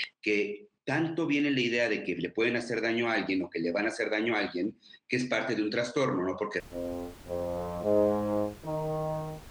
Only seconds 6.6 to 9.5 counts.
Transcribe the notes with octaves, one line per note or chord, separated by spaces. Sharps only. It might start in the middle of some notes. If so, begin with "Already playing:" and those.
F2
F2
G#2
D#3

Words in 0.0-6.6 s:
que tanto viene la idea de que le pueden hacer daño a alguien o que le van a hacer daño a alguien, que es parte de un trastorno, no porque